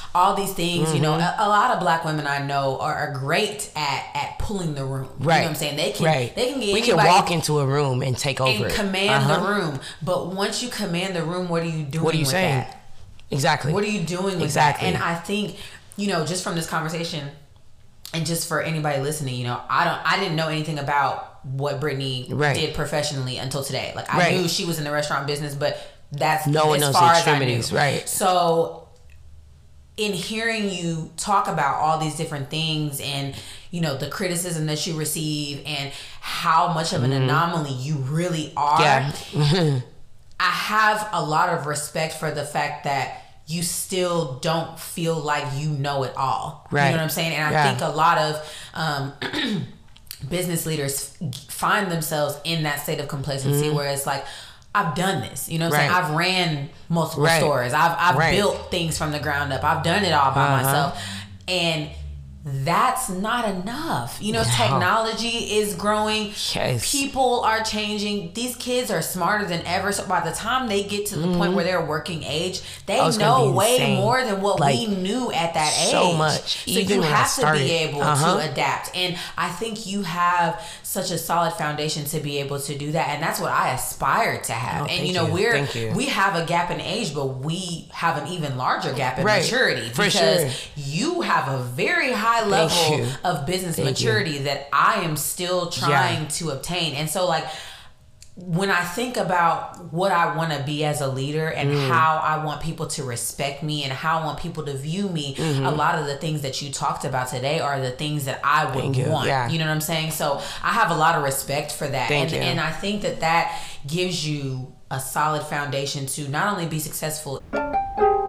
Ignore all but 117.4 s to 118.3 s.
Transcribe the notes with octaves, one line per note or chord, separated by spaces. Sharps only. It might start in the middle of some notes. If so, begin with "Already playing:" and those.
C#4 D5 D#5 A5
G5
G4 G#4 C5 G#5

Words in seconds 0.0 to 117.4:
all these things you know Mm-hmm. a, a lot of black women i know are, are great at at pulling the room Right. you know what i'm saying they can right. they can get we can walk into a room and take over and command Uh-huh. the room but once you command the room what are you doing What are you with saying? that Exactly. what are you doing with Exactly. that and i think you know just from this conversation and just for anybody listening you know i don't i didn't know anything about what brittany Right. did professionally until today like i Right. knew she was in the restaurant business but that's No one as knows the far as I knew. extremities, right. so in hearing you talk about all these different things and you know the criticism that you receive and how much of an mm-hmm. anomaly you really are Yeah. I have a lot of respect for the fact that you still don't feel like you know it all. You know what I'm saying? And I Yeah. think a lot of um, business leaders find themselves in that state of complacency where it's like, I've done this. You know what I'm Mm-hmm. Right. saying? I've ran multiple Right. stores. I've I've Right. built things from the ground up. I've done it all by Uh-huh. myself. And that's not enough. You know, technology is growing. Yes. People are changing. These kids are smarter than ever. So by the time they get to the point where they're working age, they Oh, know way insane. more than what Like, we knew at that age. so much. So Even you have to be able Uh-huh. to adapt. And I think you have such a solid foundation to be able to do that. And that's what I aspire to have. Oh, and you know, you. we're you. we have a gap in age, but we have an even larger gap in Right. maturity For because sure. you have a very high high level of business Thank maturity that I am still trying to obtain. And so like when I think about what I want to be as a leader and Mm. how I want people to respect me and how I want people to view me, Mm-hmm. a lot of the things that you talked about today are the things that I would Thank you. want. Yeah. You know what I'm saying? So I have a lot of respect for that. Thank and, you. and I think that that gives you a solid foundation to not only be successful